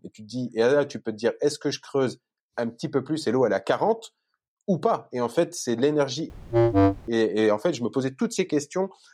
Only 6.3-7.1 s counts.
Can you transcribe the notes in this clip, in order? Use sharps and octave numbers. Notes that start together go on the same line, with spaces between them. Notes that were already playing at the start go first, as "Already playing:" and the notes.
A#2
G2